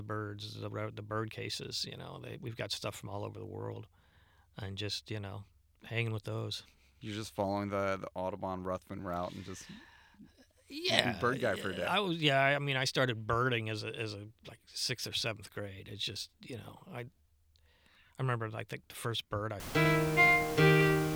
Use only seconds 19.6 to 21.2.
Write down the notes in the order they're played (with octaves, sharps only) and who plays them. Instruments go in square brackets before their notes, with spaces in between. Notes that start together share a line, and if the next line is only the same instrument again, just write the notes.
[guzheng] D#3 [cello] E4
[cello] F4
[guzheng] D#3 [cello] G4